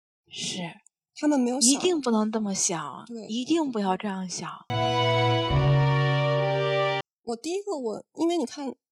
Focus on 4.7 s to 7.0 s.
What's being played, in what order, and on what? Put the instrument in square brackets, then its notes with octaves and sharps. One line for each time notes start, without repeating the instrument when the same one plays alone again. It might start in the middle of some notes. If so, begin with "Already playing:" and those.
Already playing: [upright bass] A#2 [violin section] E4 B4 F#5
[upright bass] C#3 [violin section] F#4 A#4 D5
[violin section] G4 A#4 D5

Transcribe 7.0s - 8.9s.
我第一个，我因为你看